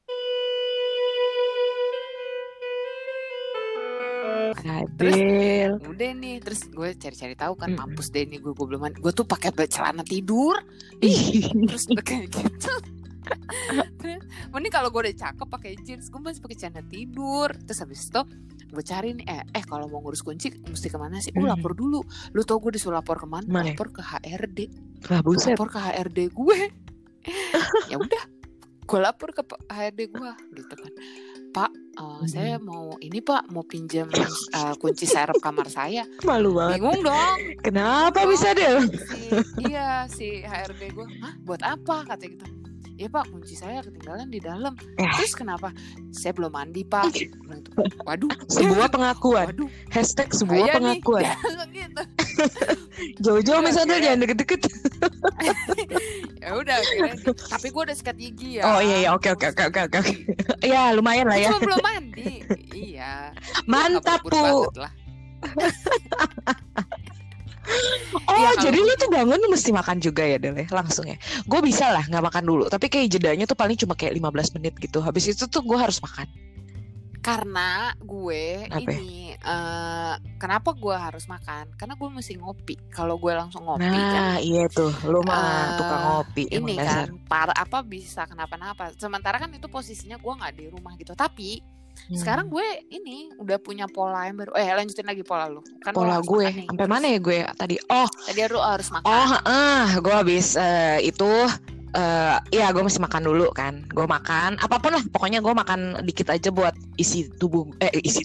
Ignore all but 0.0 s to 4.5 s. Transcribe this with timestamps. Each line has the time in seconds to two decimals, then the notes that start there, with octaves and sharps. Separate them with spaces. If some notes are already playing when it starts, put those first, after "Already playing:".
0.09 B4
1.92 C5
2.16 B4
2.62 B4
2.85 C5
3.07 C5
3.31 B4
3.54 A4
3.76 B3
3.99 B3
4.23 A3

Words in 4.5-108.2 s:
Adil. Udah nih, terus gue cari-cari tahu kan Mm-mm. mampus deh nih gue gue belum mandi. Gue tuh pakai celana tidur, Ih, terus kayak gitu. Mending kalau gue udah cakep pakai jeans, gue masih pakai celana tidur. Terus habis itu gue cari nih, eh, eh kalau mau ngurus kunci mesti ke mana sih? Oh lapor dulu. Lu tau gue disuruh lapor ke mana? Mana? Lapor ke HRD. Lah buset. Lapor ke HRD gue. ya udah, gue lapor ke HRD gue gitu kan. Pak, eh, Hmm. saya mau ini Pak mau pinjam eh, kunci serep kamar saya. Malu banget. Bingung dong. Kenapa Bingung bisa si iya si HRD gue hah buat apa katanya gitu ya pak kunci saya ketinggalan di dalam Eh. terus kenapa saya belum mandi pak bilang gitu. waduh Sebuah pengakuan. waduh Hashtag sebuah bahaya nih. pengakuan. Gitu Jauh-jauh Iya, misalnya jangan deket-deket. ya udah gitu. tapi gue udah sikat gigi ya Oh iya iya oke oke oke oke oke. Ya lumayan lah ya. cuma belum mandi iya Mantap Bu. Oh kalau jadi lu tuh bangun mesti makan juga ya Del ya? Langsung ya. Gue bisa lah nggak makan dulu. Tapi kayak jedanya tuh paling cuma kayak 15 menit gitu. Habis itu tuh gue harus makan. karena gue Apa ya? ini eh, kenapa gue harus makan karena gue mesti ngopi kalau gue langsung ngopi kan Nah iya tuh. Lu mah Eh, tukang ngopi. ini kan para apa bisa kenapa-napa sementara kan itu posisinya gue nggak di rumah gitu tapi Hmm. sekarang gue ini udah punya pola yang baru eh lanjutin lagi pola lu. Kan pola gue sampai mana ya gue? Tadi oh. Tadi lu harus makan. Oh ah gue habis eh, itu eh ya gue mesti makan dulu kan. Gue makan apa pun lah pokoknya gue makan dikit aja buat isi tubuh eh isi